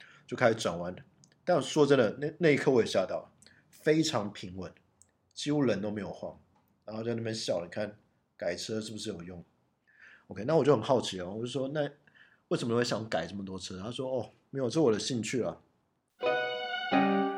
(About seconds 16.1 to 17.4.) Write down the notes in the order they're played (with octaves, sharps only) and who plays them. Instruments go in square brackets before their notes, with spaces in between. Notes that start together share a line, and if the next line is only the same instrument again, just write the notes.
[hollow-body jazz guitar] B4 D#5 [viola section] F#5
[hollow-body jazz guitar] G3 C#4 D#5 [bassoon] G4